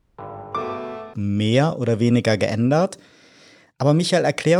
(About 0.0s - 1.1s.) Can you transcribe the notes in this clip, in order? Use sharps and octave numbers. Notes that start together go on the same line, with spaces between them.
G#1 G2 D3
B2 A3 D6